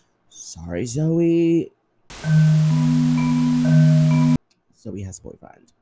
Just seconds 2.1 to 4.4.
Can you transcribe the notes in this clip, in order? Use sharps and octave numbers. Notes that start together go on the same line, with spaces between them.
D#3
B3
B3
D#3
B3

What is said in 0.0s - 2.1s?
Sorry, Zoe.